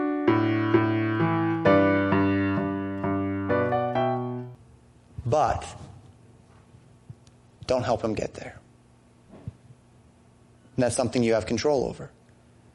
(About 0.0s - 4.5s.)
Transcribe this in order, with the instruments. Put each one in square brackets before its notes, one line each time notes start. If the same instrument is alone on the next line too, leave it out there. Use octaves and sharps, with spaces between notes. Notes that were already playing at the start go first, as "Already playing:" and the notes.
Already playing: [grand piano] D4 F#4
A2
A2
E3
G2 B4 D5
G2
G2
G2
B2 B4 D5
D5 F#5
B2 E5 G5